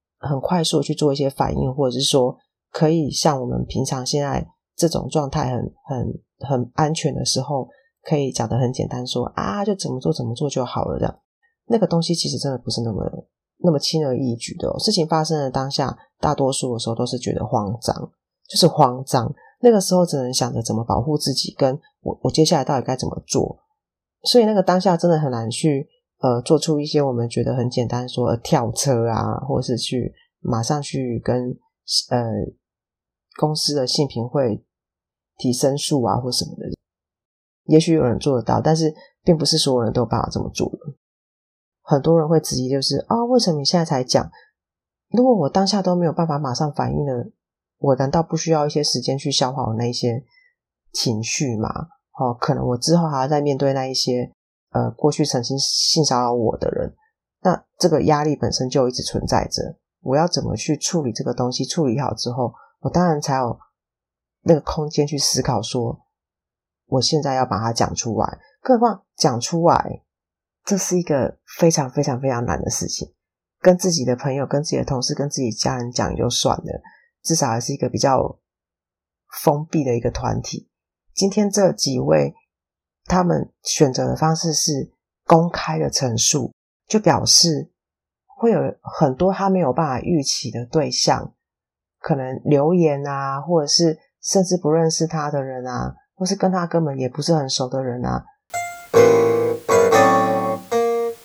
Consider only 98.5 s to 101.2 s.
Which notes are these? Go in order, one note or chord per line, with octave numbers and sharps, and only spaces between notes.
F5
A1 A#2 B4 C5
A#1 F#2 B4 F5
A2 F#3 C4 C#4 D5 D#6
A#3